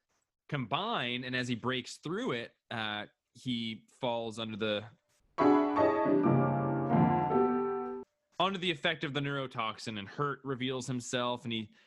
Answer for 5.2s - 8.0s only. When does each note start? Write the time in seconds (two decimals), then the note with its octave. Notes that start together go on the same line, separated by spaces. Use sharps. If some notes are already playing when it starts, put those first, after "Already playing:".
5.38 D4 F#4 G#4 E5 B5 C#6
5.76 E4 G#4 C#5 D#5 A5 C#6
6.05 E3 G3 D4
6.23 F#1 G2 C#3 E3 D6
6.90 F2 G#2 D3 A#3
7.30 B3 F#4 G4 A4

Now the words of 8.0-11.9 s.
under the effect of the neurotoxin, and Hurt reveals himself, and he